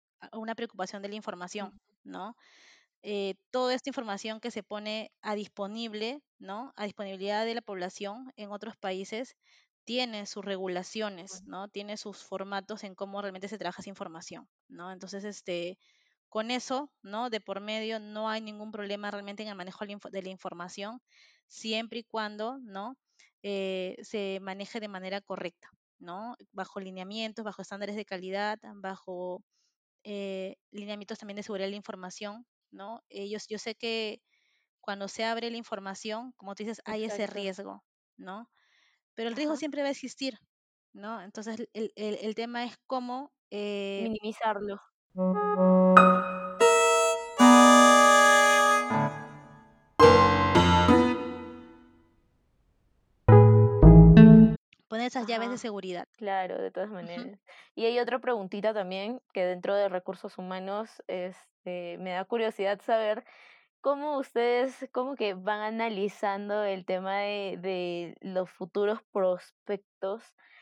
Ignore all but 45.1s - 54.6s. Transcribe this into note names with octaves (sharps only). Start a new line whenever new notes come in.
F#3
G#4
F#3
D#6
A#4 E5
B3 G#4 D5 D#5 A#5
A2 D3
F#1 D4 A#4 B4 C6
F2
B3 E4 F4 B5
A2 G#4 B4
A1 D#3 E3 G#4
A3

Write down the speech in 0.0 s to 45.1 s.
una preocupación de la información, ¿no? Eh, toda esta información que se pone a disponible, ¿no? A disponibilidad de la población en otros países tiene sus regulaciones. ¿no? Tiene sus formatos en cómo realmente se trabaja esa información, ¿no? Entonces, este, con eso, ¿no? De por medio no hay ningún problema realmente en el manejo de la, información, siempre y cuando, ¿no? Eh, se maneje de manera correcta, ¿no? Bajo lineamientos, bajo estándares de calidad, bajo eh, lineamientos también de seguridad de la información, ¿no? Ellos, yo sé que cuando se abre la información, como tú dices, hay ese riesgo, ¿no? Pero el riesgo Ajá. siempre va a existir, ¿no? Entonces, el, el- el tema es cómo eh, Minimizarlo.